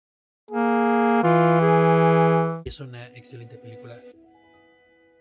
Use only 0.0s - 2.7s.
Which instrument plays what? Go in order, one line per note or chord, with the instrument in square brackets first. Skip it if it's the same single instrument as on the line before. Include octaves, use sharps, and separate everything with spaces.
[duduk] A#3 [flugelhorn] G#4
[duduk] E3 [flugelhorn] F4
[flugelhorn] G#4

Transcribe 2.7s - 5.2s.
es una excelente película.